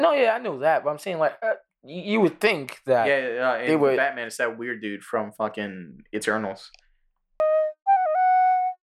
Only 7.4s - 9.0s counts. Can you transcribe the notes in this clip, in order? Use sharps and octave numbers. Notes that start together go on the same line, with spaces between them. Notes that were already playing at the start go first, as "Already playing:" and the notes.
Already playing: D#5
G5
F#5
D#5
F#5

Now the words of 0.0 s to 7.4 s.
No, yeah, I know that, but I'm saying like uh, you, you would think that. Yeah, yeah, yeah. They And would- Batman is that weird dude from fucking Eternals.